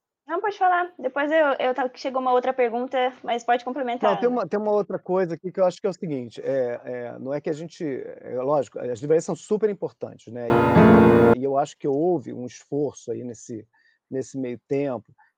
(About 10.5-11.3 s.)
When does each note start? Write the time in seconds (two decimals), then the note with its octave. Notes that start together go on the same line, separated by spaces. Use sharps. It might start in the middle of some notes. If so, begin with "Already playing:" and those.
Already playing: F1 F2 A#2 C#3
10.75 F1 F2 C#3 A3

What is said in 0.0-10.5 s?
Não, pode falar. Depois eu, eu chegou uma outra pergunta, mas pode complementar. Não, tem uma, tem uma outra coisa aqui que eu acho que é o seguinte: é, é, não é que a gente. É, lógico, as livrarias são super importantes, né?